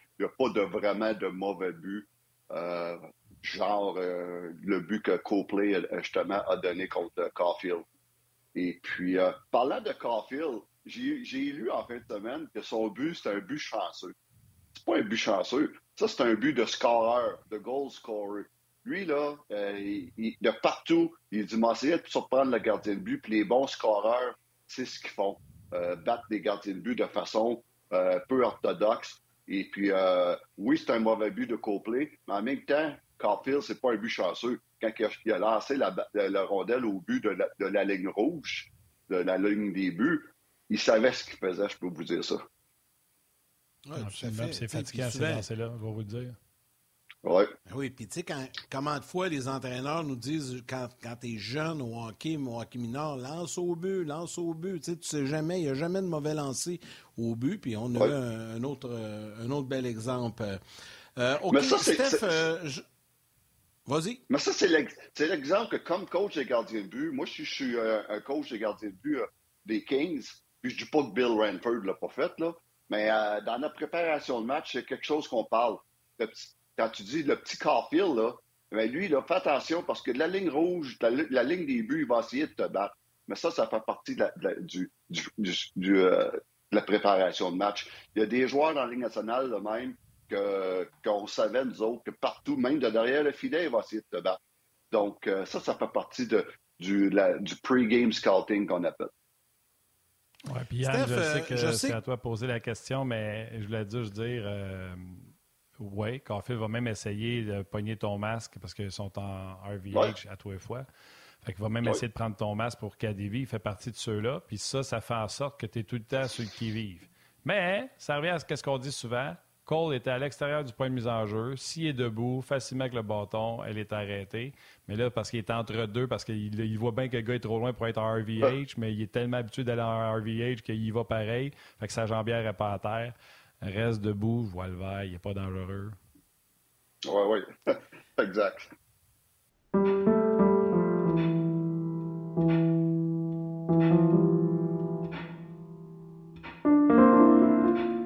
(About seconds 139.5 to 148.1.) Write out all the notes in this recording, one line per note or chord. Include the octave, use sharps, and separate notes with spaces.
G3
A3
G3
F3
E3
E3
E3
F3
G3
D4
A#3
C4
D4
E4
E4
F4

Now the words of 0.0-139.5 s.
Il n'y a pas de vraiment de mauvais buts. Euh, genre euh, le but que Copley justement a donné contre Caulfield. Et puis, euh, parlant de Caulfield, j'ai lu en fin de semaine que son but, c'est un but chanceux. C'est pas un but chanceux. Ça, c'est un but de scoreur, de goal scorer. Lui, là, il, de partout, il dit, m'essayer de surprendre le gardien de but, puis les bons scoreurs, c'est ce qu'ils font. Euh, battre des gardiens de but de façon euh, peu orthodoxe. Et puis, euh, oui, c'est un mauvais but de Copley, mais en même temps, Caulfield, c'est pas un but chanceux. Quand il a, lancé la, rondelle au but de la, de la, ligne rouge, de la ligne des buts, il savait ce qu'il faisait, je peux vous dire ça. Ouais, c'est fatiguant ces lancers-là, je vais vous le dire. Ouais. Ben oui, puis tu sais, comment de fois les entraîneurs nous disent quand, quand tu es jeune au hockey, au hockey mineur, lance au but, lance au but. Tu sais, tu sais jamais, il n'y a jamais de mauvais lancer au but. Puis on a un, autre, un autre bel exemple. Euh, Mais ça, Steph, euh, vas-y. Mais ça, c'est l'exemple que comme coach des gardiens de but, moi, je suis, je suis euh, un coach des gardiens de but des Kings, puis je dis pas que Bill Ranford l'a pas fait, là, mais dans notre préparation de match, c'est quelque chose qu'on parle quand tu dis le petit Carfield, là, ben lui, là, fais attention parce que la ligne rouge, la, ligne des buts, il va essayer de te battre. Mais ça, ça fait partie de la, du, du, euh, la préparation de match. Il y a des joueurs dans la Ligue nationale, de même, qu'on savait, nous autres, que partout, même de derrière le filet, il va essayer de te battre. Donc, euh, ça, ça fait partie de, du, du pre-game scouting qu'on appelle. Oui, puis Yann, je sais que c'est à toi de poser la question, mais je voulais juste dire, euh, oui, Caulfield va même essayer de pogner ton masque parce qu'ils sont en RVH à tous les fois. Fait qu'il va même essayer de prendre ton masque pour KDV. Il fait partie de ceux-là. Puis ça, ça fait en sorte que tu es tout le temps sur le qui-vive. Mais ça revient à ce qu'on dit souvent. Cole était à l'extérieur du point de mise en jeu. S'il est debout, facilement avec le bâton, elle est arrêtée. Mais là, parce qu'il est entre deux, parce qu'il voit bien que le gars est trop loin pour être en RVH, mais il est tellement habitué d'aller en RVH qu'il y va pareil. Fait que sa jambière n'est pas à terre. Reste debout, je vois le vert, il n'est pas dangereux. Oui, oui. exact.